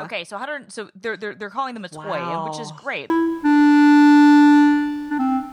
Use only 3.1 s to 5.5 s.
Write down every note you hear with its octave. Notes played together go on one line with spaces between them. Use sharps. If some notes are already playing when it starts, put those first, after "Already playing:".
Already playing: E4
D4
D4
C4